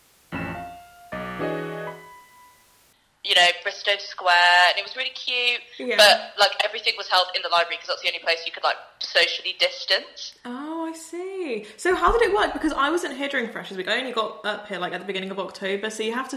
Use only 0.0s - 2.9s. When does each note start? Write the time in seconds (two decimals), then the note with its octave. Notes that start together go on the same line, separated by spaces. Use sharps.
0.32 A1 F2 C#4 B5 E7
0.55 F5
1.12 B1 D#5 D6 A6
1.39 E3 D4 F#4 G#4 C#5 D#5
1.87 B5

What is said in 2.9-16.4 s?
you know Bristo Square and it was really cute. Yeah. But like everything was held in the library because that's the only place you could like socially distance. Oh, I see. So how did it work? Because I wasn't here during Freshers Week. I only got up here like at the beginning of October, so you have to